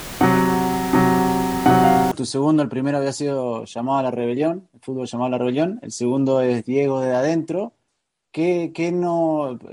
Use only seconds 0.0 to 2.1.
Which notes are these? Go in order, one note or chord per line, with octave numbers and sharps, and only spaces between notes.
C3 F#3 F#5
C3 F#3
C3 F#3 F#5
F5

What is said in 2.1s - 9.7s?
tu segundo, el primero había sido llamado a la rebelión, el fútbol llamado a la rebelión, el segundo es Diego de adentro. ¿Qué, qué no,